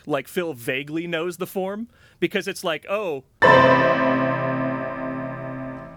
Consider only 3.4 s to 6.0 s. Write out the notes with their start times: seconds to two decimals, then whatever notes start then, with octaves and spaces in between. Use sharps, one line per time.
3.42 A1 C3 C5 B5 A6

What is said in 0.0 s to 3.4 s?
Like Phil vaguely knows the form because it's like, oh,